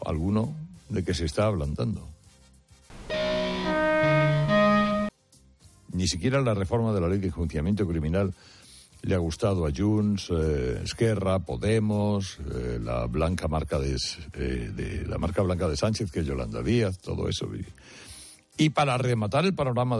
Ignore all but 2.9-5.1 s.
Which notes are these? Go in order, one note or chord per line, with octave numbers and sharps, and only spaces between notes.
F#3 D#5
D#4
D3
G#3 D#5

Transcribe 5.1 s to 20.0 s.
Ni siquiera la reforma de la ley de enjuiciamiento criminal le ha gustado a Junts, eh, Esquerra, Podemos, eh, la blanca marca de, eh, de, la marca blanca de Sánchez, que es Yolanda Díaz, todo eso. Y para rematar el panorama